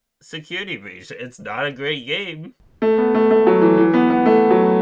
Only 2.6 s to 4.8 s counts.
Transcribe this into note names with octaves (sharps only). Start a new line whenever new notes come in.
A3
B3
A3
A3
F#3
E3
E3
B3
B3
A3
F#3